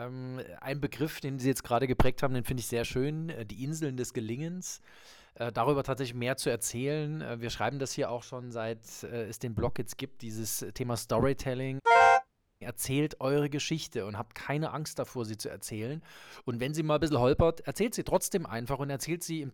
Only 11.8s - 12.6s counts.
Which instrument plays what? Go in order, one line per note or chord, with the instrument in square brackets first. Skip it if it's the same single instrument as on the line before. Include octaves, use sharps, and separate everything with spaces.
[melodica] A#4
F5
C5
G5